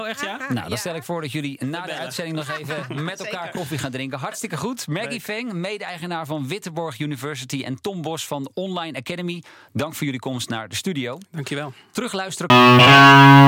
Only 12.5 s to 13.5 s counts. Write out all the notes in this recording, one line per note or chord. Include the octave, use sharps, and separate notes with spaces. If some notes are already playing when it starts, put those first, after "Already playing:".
Already playing: B2
B2
C#3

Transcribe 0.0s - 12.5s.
Oh, echt, ja? Nou, dan stel ik voor dat jullie na de uitzending nog even met elkaar Zeker. koffie gaan drinken. Hartstikke goed. Maggie Leuk. Veng, mede-eigenaar van Witteborg University en Tom Bos van Online Academy. Dank voor jullie komst naar de studio. Dankjewel. Terugluisteren